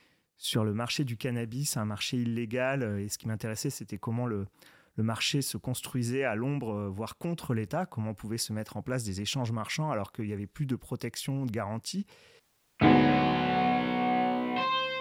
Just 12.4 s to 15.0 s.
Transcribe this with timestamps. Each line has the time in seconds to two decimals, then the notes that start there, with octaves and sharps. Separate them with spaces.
12.81 D2 G#2 B2 F#3 B3
14.58 C5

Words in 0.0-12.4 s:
sur le marché du cannabis, un marché illégal, et ce qui m'intéressait, c'était comment le, marché se construisait à l'ombre, voire contre l'État, comment on pouvait se mettre en place des échanges marchands alors qu'il n'y avait plus de protection, de garantie.